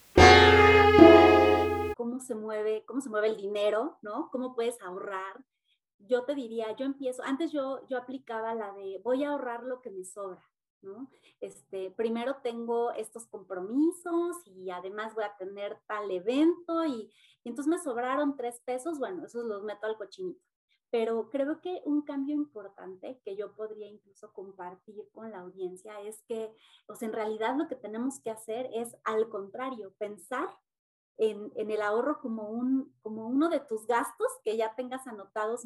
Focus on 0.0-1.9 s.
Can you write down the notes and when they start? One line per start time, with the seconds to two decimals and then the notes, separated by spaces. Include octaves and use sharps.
0.18 F2 A#2 F3 A#3 F#4 G#4 C#6
0.98 G#2 E4 F4